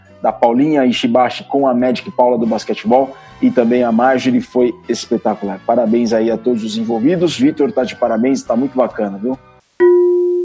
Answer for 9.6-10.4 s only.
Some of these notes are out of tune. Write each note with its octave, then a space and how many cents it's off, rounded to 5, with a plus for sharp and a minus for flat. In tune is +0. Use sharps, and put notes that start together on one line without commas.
F4 +30